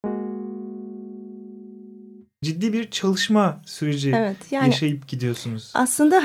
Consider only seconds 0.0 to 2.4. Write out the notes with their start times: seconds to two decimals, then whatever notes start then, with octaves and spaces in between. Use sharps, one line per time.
0.04 G#3 A#3 F#4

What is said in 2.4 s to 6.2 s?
ciddi bir çalışma süreci Evet, yani- yaşayıp gidiyorsunuz. Aslında